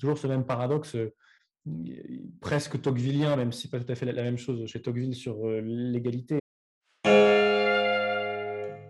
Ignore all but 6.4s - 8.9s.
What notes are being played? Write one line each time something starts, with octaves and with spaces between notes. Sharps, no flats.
G#2 F5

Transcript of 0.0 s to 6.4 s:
toujours ce même paradoxe presque tocquevillien, même si pas tout à fait la, même chose chez Tocqueville sur l'égalité,